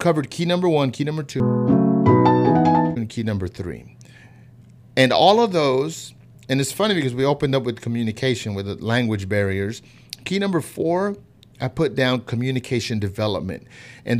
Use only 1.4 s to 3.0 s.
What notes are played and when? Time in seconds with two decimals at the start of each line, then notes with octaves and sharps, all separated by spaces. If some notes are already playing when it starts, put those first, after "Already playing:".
Already playing: B2 G#3 B3
1.68 C#3 F#3 A3
2.06 B2 F#3 B3 D#4 B5
2.25 A5
2.45 E3 B3 D#4 G#5
2.55 F#5
2.65 G#5
2.75 A5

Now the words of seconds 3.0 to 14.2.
and key number three, and all of those. And it's funny because we opened up with communication with language barriers. Key number four, I put down communication development, and